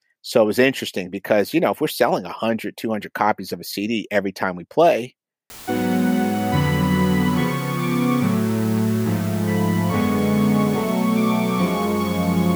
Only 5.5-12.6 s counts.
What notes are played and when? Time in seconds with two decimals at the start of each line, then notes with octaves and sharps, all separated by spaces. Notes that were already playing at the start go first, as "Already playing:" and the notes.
5.67 G#2 F#3 B3 F#5
6.51 F2 D3 F#3 B3 B5
7.36 C#3 F3 B3 C#6
7.78 D6
8.20 A2 F#3 A3
9.05 G#2 F3 A3
9.47 B5
9.89 F#2 D3 G#3 B3 C#6
10.73 B2 F#3 A3
11.16 D6
11.57 F#2 F3 G#3 C#6
11.99 C#6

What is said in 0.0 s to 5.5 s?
So it was interesting because, you know, if we're selling 100, 200 copies of a CD every time we play,